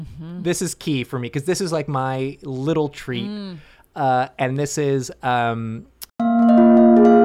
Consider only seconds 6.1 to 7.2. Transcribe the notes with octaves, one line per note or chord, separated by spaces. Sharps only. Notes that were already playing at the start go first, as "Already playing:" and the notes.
A#3 F5
A#3 F5
D#5
F4
A#3 F5
G#4
F5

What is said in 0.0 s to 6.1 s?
On, this is key for me because this is like my little treat. Mm. Uh, and this is um,